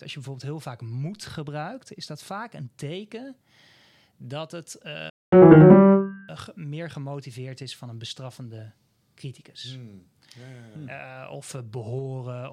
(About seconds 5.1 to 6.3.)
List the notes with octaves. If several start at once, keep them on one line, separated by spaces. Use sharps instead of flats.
F#3
E3
D#3
F#3
G3